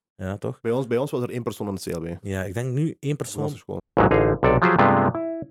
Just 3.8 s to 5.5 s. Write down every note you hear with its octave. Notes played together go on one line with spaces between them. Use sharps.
A1 D#2 G#2 D3 F#3 G#3
A1 D3 D#4 G#4 F5
B1 C3 A4 D5
F3 F#3 F4 G4 G#4 C5
G2 C3 G#3 A3 B3 F4
E4